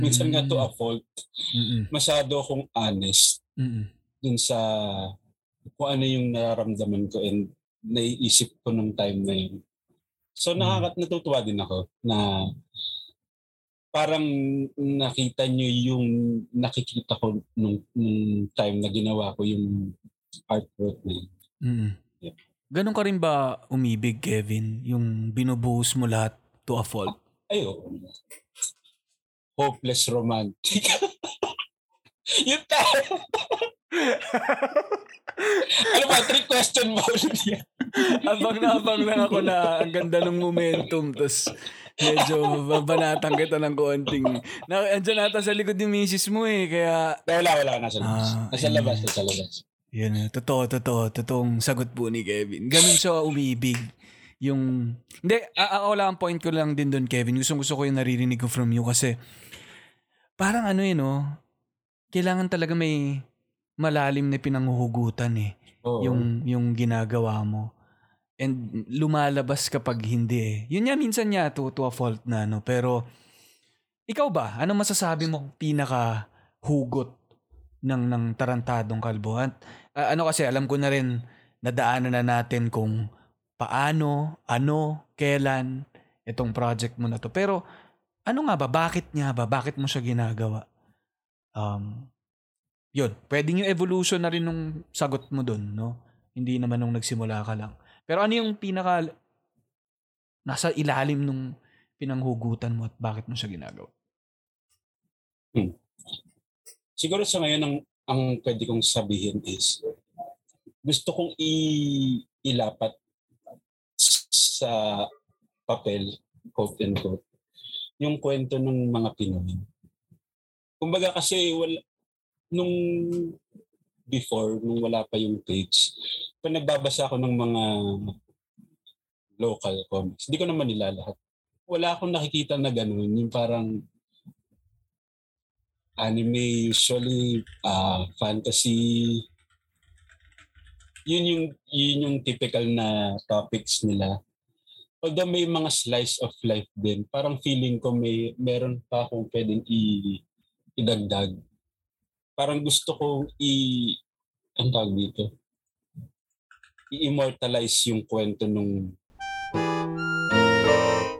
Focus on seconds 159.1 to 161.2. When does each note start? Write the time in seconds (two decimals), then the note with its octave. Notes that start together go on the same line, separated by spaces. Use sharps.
159.20 G5
159.54 E3 G4 G#4 B4 D5 B5
159.97 F6
160.31 F2 A2 A#4 A#5
160.64 C4 D#4 A4 D5 B5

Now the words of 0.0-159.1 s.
Minsan nga to a fault. Mm-mm. Masyado akong honest Mm-mm. dun sa kung ano yung nararamdaman ko and naiisip ko nung time na yun. So nakakat natutuwa din ako na parang nakita nyo yung nakikita ko nung, nung time na ginawa ko yung artwork na yun. Mm. Yeah. Ganon ka rin ba umibig, Kevin? Yung binubuhos mo lahat to a fault? Ayo. Hopeless romantic. yung tayo. ano ba? Trick question mo ulit yan. abang na abang lang ako na ang ganda ng momentum. Tapos medyo babanatang kita ng konting. Na, andyan nata sa likod yung misis mo eh. Kaya Wala, wala. Nasa labas. Ah, nasa labas, nasa labas. Yun, eh, totoo, totoo. Totoong sagot po ni Kevin. Ganun siya umibig. Yung, hindi, ako lang, ang point ko lang din doon, Kevin. Gusto, gusto ko yung naririnig ko from you kasi parang ano yun, no? Kailangan talaga may malalim na pinanghuhugutan eh. Oo. Yung, yung ginagawa mo. And lumalabas kapag hindi eh. Yun nga minsan niya to, to a fault na, no? Pero, ikaw ba? Ano masasabi mo pinaka hugot ng ng tarantadong kalbo? At ah, ano kasi alam ko na rin nadaanan na natin kung paano, ano, kailan itong project mo na to. Pero ano nga ba? Bakit nga ba? Bakit mo siya ginagawa? Um, yun. Pwedeng yung evolution na rin nung sagot mo dun, no? Hindi naman nung nagsimula ka lang. Pero ano yung pinaka nasa ilalim nung pinanghugutan mo at bakit mo siya ginagawa? Siguro sa ngayon, ang, ang pwede kong sabihin is, gusto kong i, ilapat sa papel, quote and quote, yung kwento ng mga Pinoy. Kumbaga kasi wala, nung before, nung wala pa yung page, pag nagbabasa ako ng mga local comics, hindi ko naman nila lahat. Wala akong nakikita na ganun, yung parang anime, usually uh, fantasy, yun yung, yun yung typical na topics nila. Although may mga slice of life din, parang feeling ko may meron pa akong pwedeng i, idagdag. Parang gusto ko i, ang tawag dito, i-immortalize yung kwento nung